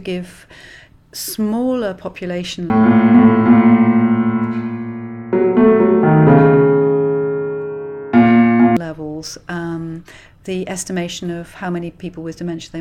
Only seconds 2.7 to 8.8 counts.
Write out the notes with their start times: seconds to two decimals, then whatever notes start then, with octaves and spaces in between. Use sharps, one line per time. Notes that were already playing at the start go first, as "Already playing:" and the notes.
Already playing: A2
2.84 A#2
3.14 A2
3.46 A#2
5.33 F#3
5.57 A3
5.80 F#3
6.03 D#3
6.27 C#3
8.13 A#2
8.60 A#2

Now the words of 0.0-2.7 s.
give smaller population